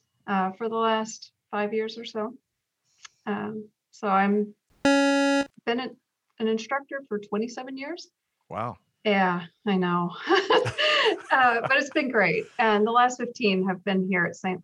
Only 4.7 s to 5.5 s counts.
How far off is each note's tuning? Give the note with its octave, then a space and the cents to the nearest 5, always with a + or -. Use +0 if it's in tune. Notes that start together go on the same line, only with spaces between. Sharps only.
C#4 +10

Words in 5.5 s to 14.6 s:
been an instructor for 27 years. Wow. Yeah, I know. uh, but it's been great. And the last 15 have been here at St.